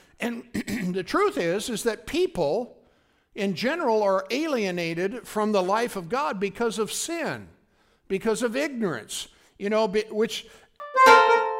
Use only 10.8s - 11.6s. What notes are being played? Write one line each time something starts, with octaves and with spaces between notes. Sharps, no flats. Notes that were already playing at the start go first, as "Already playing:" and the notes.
Already playing: D5
C5
A4 A#4 C5 F5 A#5
A#4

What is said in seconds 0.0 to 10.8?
And the truth is is that people in general are alienated from the life of God because of sin, because of ignorance, you know, which